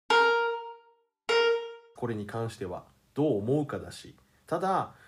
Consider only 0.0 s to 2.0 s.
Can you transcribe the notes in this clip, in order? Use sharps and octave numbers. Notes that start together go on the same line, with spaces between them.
A#4
A#4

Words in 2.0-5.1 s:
これに関しては。どう思うかだし。ただ